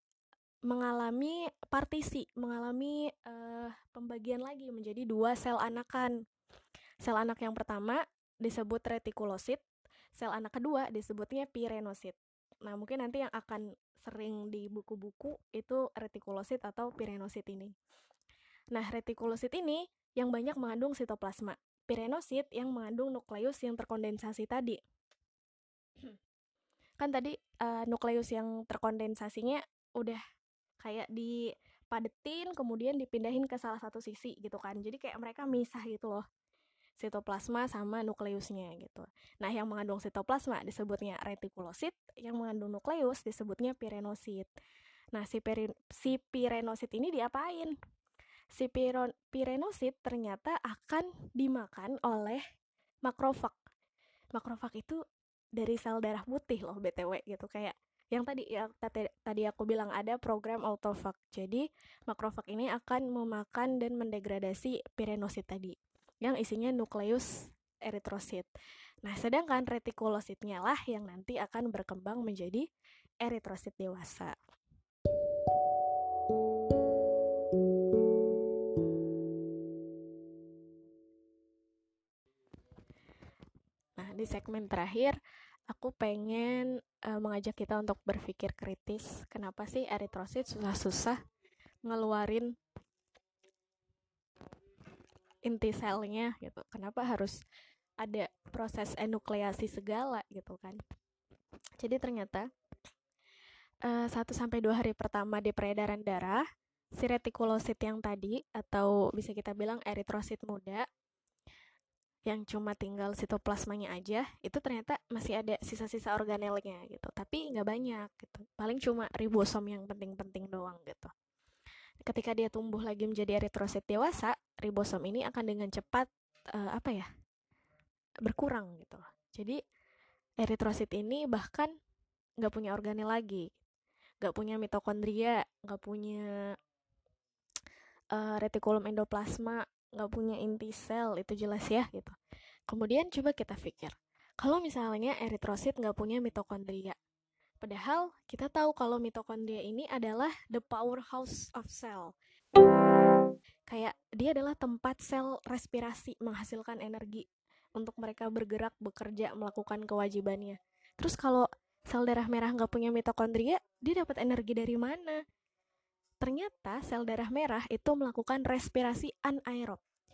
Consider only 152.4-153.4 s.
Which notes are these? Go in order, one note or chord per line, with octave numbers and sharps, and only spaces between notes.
E3 G3 C4 G4